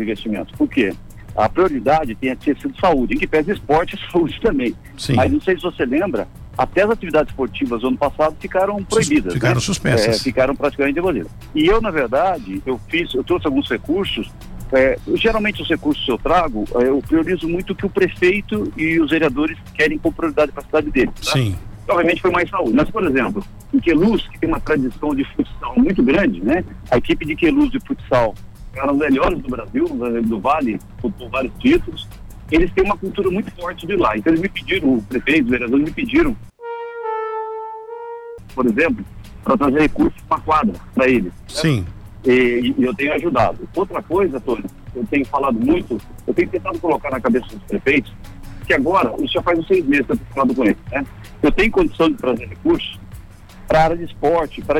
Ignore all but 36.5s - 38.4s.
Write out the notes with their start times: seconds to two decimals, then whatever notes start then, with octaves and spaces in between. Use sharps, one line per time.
36.62 A#4
37.03 A4
37.44 A4
37.86 A#4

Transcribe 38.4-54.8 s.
por exemplo, para trazer recursos para quadra para eles. Né? Sim. E, e, eu tenho ajudado. Outra coisa, Tony, eu tenho falado muito, eu tenho tentado colocar na cabeça dos prefeitos, que agora, isso já faz uns seis meses que eu tenho falado com eles, né? Eu tenho condição de trazer recursos para a área de esporte, para